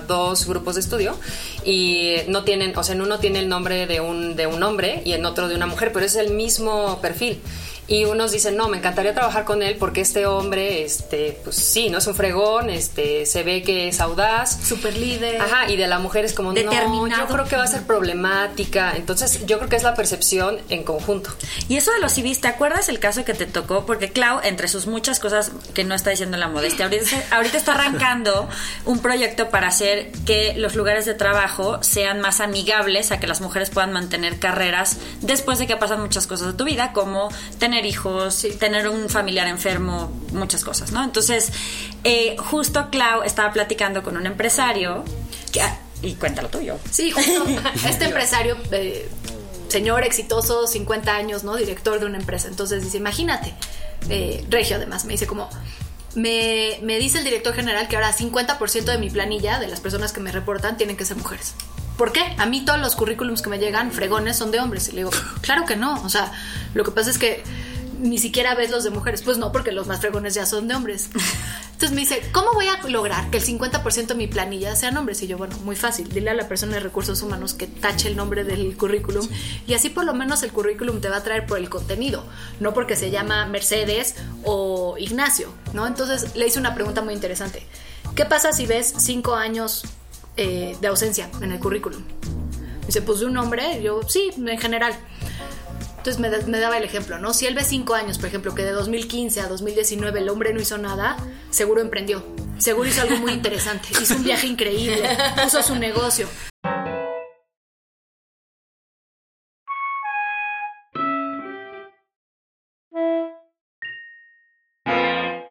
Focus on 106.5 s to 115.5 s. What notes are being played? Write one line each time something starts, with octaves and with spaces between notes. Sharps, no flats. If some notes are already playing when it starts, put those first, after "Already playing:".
F#3 C4 C#4 A#4
B4 E5 A5
C#6
G#5
C#4 E5
G4
E4
A#6 F7
F2 F3 A#3 B4 F5 G#5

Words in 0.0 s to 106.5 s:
dos grupos de estudio y no tienen, o sea, en uno tiene el nombre de un, de un hombre y en otro de una mujer, pero es el mismo perfil y unos dicen, no, me encantaría trabajar con él porque este hombre, este, pues sí, no es un fregón, este, se ve que es audaz. Super líder. Ajá, y de la mujer es como, Determinado. no, yo creo que va a ser problemática. Entonces, yo creo que es la percepción en conjunto. Y eso de los civis, ¿te acuerdas el caso que te tocó? Porque Clau, entre sus muchas cosas que no está diciendo la modestia, ahorita, ahorita está arrancando un proyecto para hacer que los lugares de trabajo sean más amigables a que las mujeres puedan mantener carreras después de que pasan muchas cosas de tu vida, como tener hijos, tener un familiar enfermo, muchas cosas, ¿no? Entonces, eh, justo Clau estaba platicando con un empresario, que, ah, y cuéntalo tuyo. Sí, justo este empresario, eh, señor exitoso, 50 años, ¿no? Director de una empresa. Entonces dice, imagínate, eh, Regio además, me dice como... Me, me dice el director general que ahora 50% de mi planilla, de las personas que me reportan, tienen que ser mujeres. ¿Por qué? A mí todos los currículums que me llegan, fregones, son de hombres. Y le digo, claro que no. O sea, lo que pasa es que ni siquiera ves los de mujeres. Pues no, porque los más fregones ya son de hombres. Entonces me dice, ¿cómo voy a lograr que el 50% de mi planilla sean hombres? Y yo, bueno, muy fácil. Dile a la persona de recursos humanos que tache el nombre del currículum. Y así por lo menos el currículum te va a traer por el contenido, no porque se llama Mercedes o Ignacio, ¿no? Entonces le hice una pregunta muy interesante. ¿Qué pasa si ves cinco años eh, de ausencia en el currículum. Dice, pues de un hombre, yo sí, en general. Entonces me, daba el ejemplo, ¿no? Si él ve cinco años, por ejemplo, que de 2015 a 2019 el hombre no hizo nada, seguro emprendió. Seguro hizo algo muy interesante. Hizo un viaje increíble, puso su negocio.